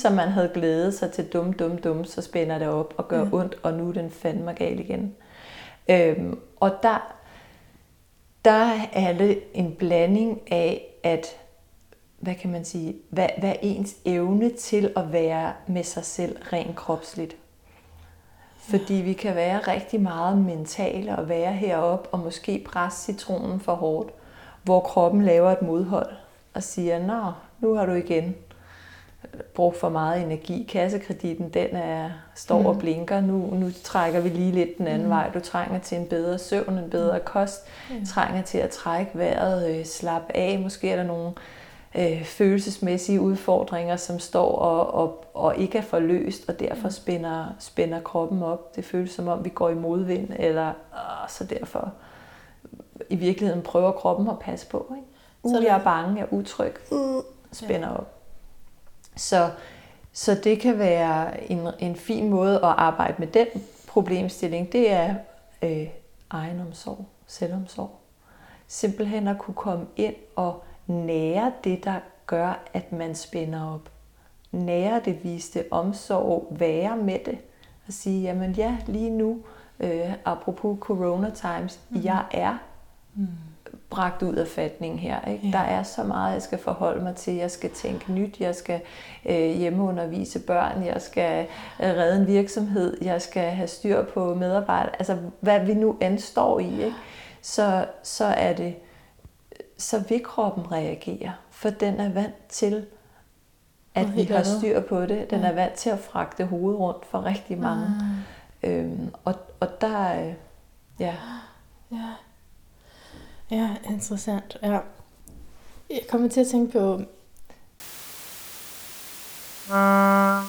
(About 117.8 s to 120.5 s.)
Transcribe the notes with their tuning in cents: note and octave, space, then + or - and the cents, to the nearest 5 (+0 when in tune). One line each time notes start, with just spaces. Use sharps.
G3 +10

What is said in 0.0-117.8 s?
som man havde glædet sig til dum, dum, dum, så spænder det op og gør mm. ondt, og nu er den fandme gal igen. Øhm, og der, der er det en blanding af, at hvad kan man sige, hvad, hvad er ens evne til at være med sig selv rent kropsligt. Fordi vi kan være rigtig meget mentale og være heroppe og måske presse citronen for hårdt, hvor kroppen laver et modhold og siger, nå, nu har du igen brugt for meget energi. Kassekreditten, den er, står og blinker. Nu, nu trækker vi lige lidt den anden mm. vej. Du trænger til en bedre søvn, en bedre kost. Mm. Trænger til at trække vejret, øh, slappe af. Måske er der nogle øh, følelsesmæssige udfordringer, som står og, og, og ikke er forløst, og derfor spænder, spænder kroppen op. Det føles som om, vi går i modvind, eller øh, så derfor i virkeligheden prøver kroppen at passe på. Ikke? Uh, Så jeg er bange, jeg er utryg, spænder op. Så, så det kan være en, en fin måde at arbejde med den problemstilling. Det er øh, egenomsorg, selvomsorg. Simpelthen at kunne komme ind og nære det, der gør, at man spænder op. Nære det, vise det omsorg, være med det. Og sige, jamen ja, lige nu, øh, apropos corona times, mm. jeg er bragt ud af fatning her. Ikke? Ja. Der er så meget, jeg skal forholde mig til. Jeg skal tænke nyt, jeg skal øh, hjemmeundervise børn, jeg skal øh, redde en virksomhed, jeg skal have styr på medarbejdere. Altså, hvad vi nu end står i, ikke? Så, så er det, så vil kroppen reagere, for den er vant til, at vi har styr på det. Den er vant til at fragte hovedet rundt for rigtig mange. Øhm, og, og der, øh, ja, Ja. Ja, interessant. Ja. Jeg kommer til at tænke på,